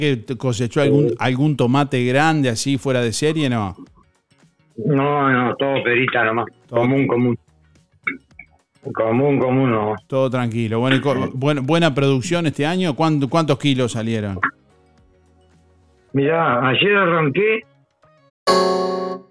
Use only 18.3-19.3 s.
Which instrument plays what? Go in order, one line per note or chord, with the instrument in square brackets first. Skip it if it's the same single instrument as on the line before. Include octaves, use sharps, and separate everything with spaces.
[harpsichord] C3 F#3 A3 F#4 G#4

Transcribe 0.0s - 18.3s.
que cosechó algún, algún tomate grande así fuera de serie, no. No, no, todo perita nomás. Común, común. Común, común, no. Todo tranquilo. Bueno, y co- buen- buena producción este año. ¿Cuánto- ¿Cuántos kilos salieron? Mirá, ayer arranqué,